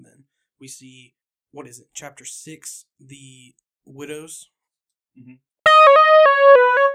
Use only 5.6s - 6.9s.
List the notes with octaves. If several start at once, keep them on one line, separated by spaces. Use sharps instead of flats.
D#5
C#5
D#5
C#5
B4
C#5